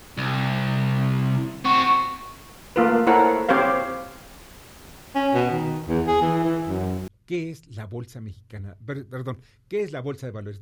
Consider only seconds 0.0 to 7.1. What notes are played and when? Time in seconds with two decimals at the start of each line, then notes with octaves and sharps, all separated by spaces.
0.18 C2
1.65 C4 F#4 C#6
2.76 A3 A#3 F4 B4
3.07 E4 A4 A#4 C5 C#5 F#5
3.49 C4 G4 C5 C#5 F5
5.15 C#4
5.34 B2
5.51 D#3
5.88 E2
6.07 G#4
6.22 E3
6.44 E3
6.67 F#2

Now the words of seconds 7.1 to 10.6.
¿Qué es la bolsa mexicana? Perdón, ¿qué es la bolsa de valores?